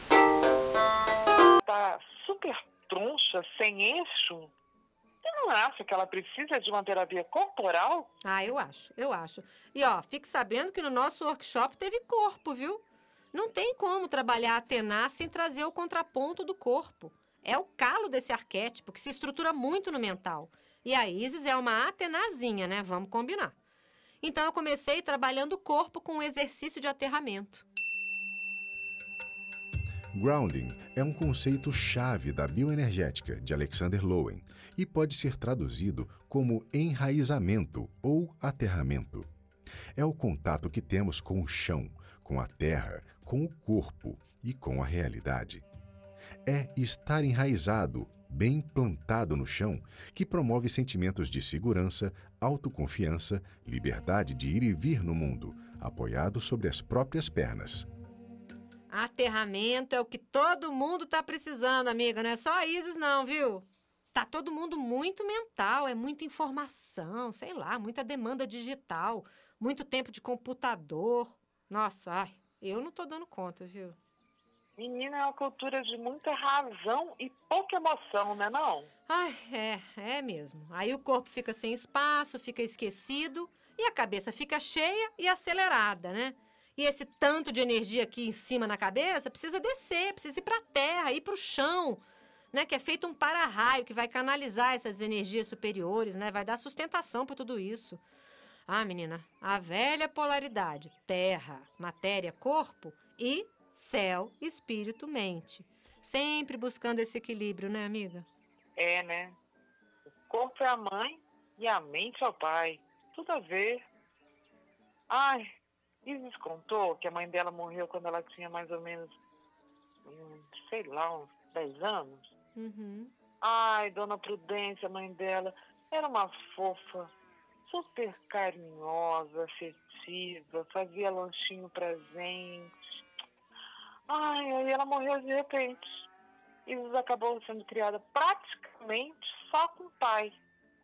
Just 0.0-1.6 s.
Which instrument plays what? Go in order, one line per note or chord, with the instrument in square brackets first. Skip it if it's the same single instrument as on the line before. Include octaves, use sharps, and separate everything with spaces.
[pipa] D#3 G4 A4
C3
A3
A3
G#4
A#3 F4 G4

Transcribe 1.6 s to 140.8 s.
tá super troncha, sem eixo. Você não acha que ela precisa de uma terapia corporal? Ah, eu acho, eu acho. E ó, fique sabendo que no nosso workshop teve corpo, viu? Não tem como trabalhar a Tená sem trazer o contraponto do corpo. É o calo desse arquétipo que se estrutura muito no mental. E a Isis é uma atenazinha, né? Vamos combinar. Então eu comecei trabalhando o corpo com um exercício de aterramento. Grounding é um conceito chave da bioenergética de Alexander Lowen e pode ser traduzido como enraizamento ou aterramento. É o contato que temos com o chão, com a terra, com o corpo e com a realidade. É estar enraizado, bem plantado no chão, que promove sentimentos de segurança, autoconfiança, liberdade de ir e vir no mundo, apoiado sobre as próprias pernas. Aterramento é o que todo mundo tá precisando, amiga. Não é só a Isis, não, viu? Tá todo mundo muito mental, é muita informação, sei lá, muita demanda digital, muito tempo de computador. Nossa, ai, eu não tô dando conta, viu? Menina, é uma cultura de muita razão e pouca emoção, né não? Ai, é, é mesmo. Aí o corpo fica sem espaço, fica esquecido e a cabeça fica cheia e acelerada, né? E esse tanto de energia aqui em cima na cabeça precisa descer, precisa ir para a terra, ir para o chão, né? Que é feito um para-raio que vai canalizar essas energias superiores, né? Vai dar sustentação para tudo isso. Ah, menina, a velha polaridade terra, matéria, corpo e céu, espírito, mente. Sempre buscando esse equilíbrio, né, amiga? É, né? O corpo é a mãe e a mente é o pai. Tudo a ver. Ai, Isis contou que a mãe dela morreu quando ela tinha mais ou menos, hum, sei lá, uns 10 anos. Uhum. Ai, dona Prudência, a mãe dela, era uma fofa, super carinhosa, afetiva, fazia lanchinho pra gente. Ai, aí ela morreu de repente. Isis acabou sendo criada praticamente só com o pai.